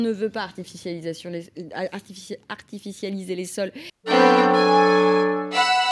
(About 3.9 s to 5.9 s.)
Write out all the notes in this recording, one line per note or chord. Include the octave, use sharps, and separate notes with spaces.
F#3 B3 C4 D4 A4 G5
G#5
F#5 B5 E6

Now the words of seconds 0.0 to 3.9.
ne veut pas artificialisation les- artifici- artificialiser les sols